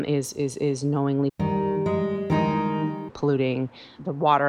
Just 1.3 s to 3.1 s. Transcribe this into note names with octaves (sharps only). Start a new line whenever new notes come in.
D#3 G3
G#3
D#3 G#3 D#4